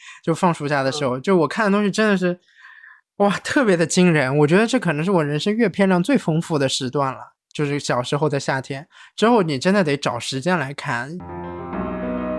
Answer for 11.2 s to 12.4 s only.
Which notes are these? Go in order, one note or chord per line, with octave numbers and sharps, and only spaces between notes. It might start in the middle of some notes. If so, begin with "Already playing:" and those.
Already playing: F2
F3
C4
C3
B1
D#4
B3
D#4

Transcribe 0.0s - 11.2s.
就放暑假的时候，就我看的东西真的是哇，特别的惊人。我觉得这可能是我人生阅片量最丰富的时段了。就是小时候的夏天，之后你真的得找时间来看。